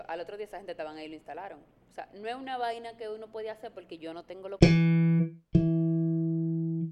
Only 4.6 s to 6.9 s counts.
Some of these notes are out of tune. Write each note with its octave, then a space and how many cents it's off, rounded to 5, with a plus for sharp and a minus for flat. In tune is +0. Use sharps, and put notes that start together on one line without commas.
E3 +5
E3 -10